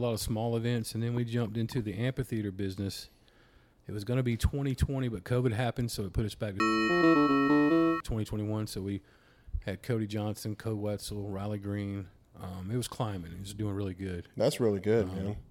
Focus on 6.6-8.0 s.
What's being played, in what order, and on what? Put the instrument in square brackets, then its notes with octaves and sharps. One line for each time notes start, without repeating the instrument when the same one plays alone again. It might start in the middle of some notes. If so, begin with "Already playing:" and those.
Already playing: [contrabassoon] A2 [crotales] C#6 E6 A#6
[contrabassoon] F3
E3
D3
C#3
D3
E3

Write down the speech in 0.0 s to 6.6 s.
lot of small events, and then we jumped into the amphitheater business. It was going to be 2020, but COVID happened, so it put us back to